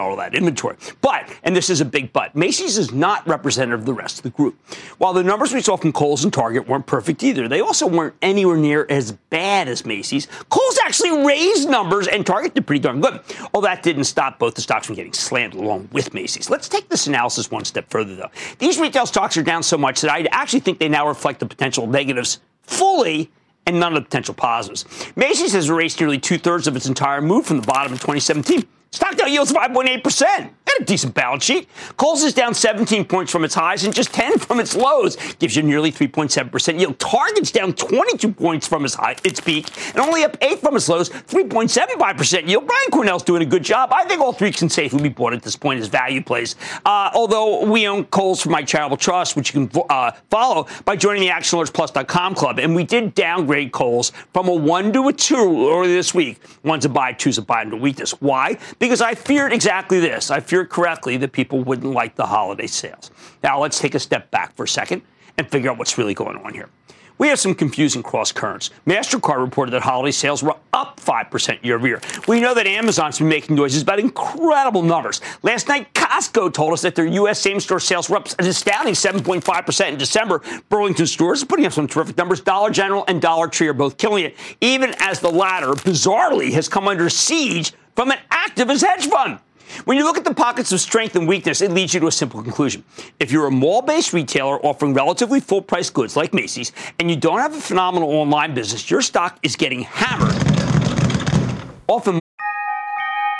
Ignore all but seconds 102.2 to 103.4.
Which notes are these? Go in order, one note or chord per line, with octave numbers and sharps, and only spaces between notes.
G#5 D#6 A#6 D#7
G5
G#5
G5 D#6 A#6 C#7 G7
G#5